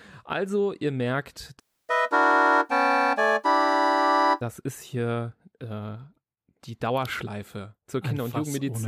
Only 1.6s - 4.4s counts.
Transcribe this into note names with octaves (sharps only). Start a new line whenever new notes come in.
B4 D#5 E5
D4 E4 F#4 A#4
B3 C#4 G5 A5
A3 D5 G#5
D4 E4 G4 B5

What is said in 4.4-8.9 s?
das ist hier äh, die Dauerschleife zur Kinder- und Jugendmedizin.